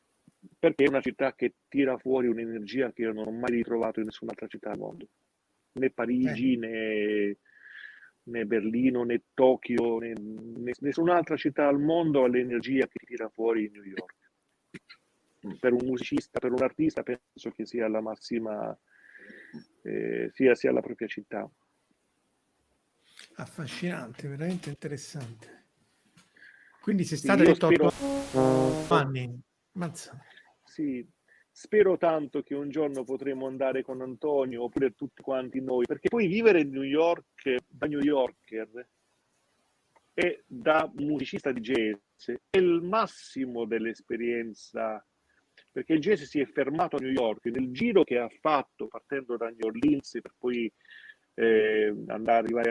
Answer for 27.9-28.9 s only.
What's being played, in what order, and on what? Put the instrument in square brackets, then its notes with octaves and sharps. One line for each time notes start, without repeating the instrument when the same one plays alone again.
[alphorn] C#4
[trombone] C3 [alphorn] D#3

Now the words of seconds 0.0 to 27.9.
perché è una città che tira fuori un'energia che io non ho mai ritrovato in nessun'altra città al mondo, né Parigi né né Berlino né Tokyo né, né nessun'altra città al mondo ha l'energia che tira fuori New York. Per un musicista, per un artista, penso che sia la massima, eh, sia, sia la propria città. Affascinante, veramente interessante. Quindi sei stato detto otto spero-